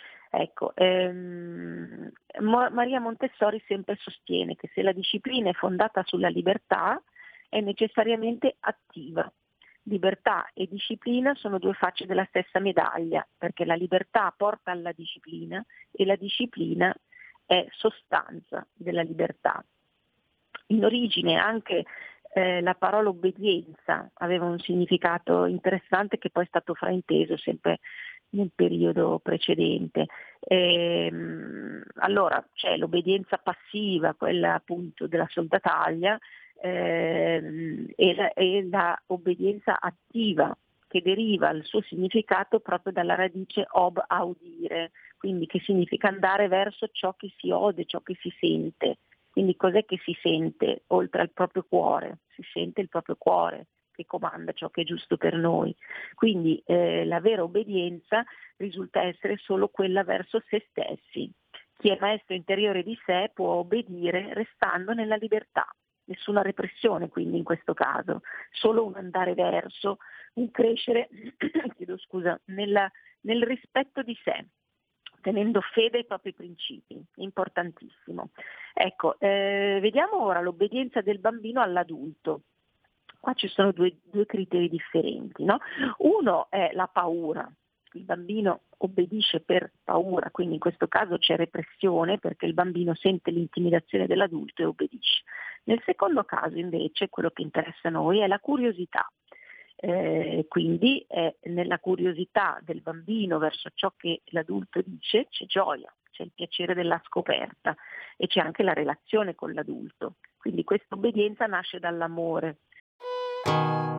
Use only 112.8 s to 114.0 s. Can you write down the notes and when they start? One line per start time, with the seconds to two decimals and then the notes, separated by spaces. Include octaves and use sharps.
113.03 B4
113.46 B2 D#3 G#5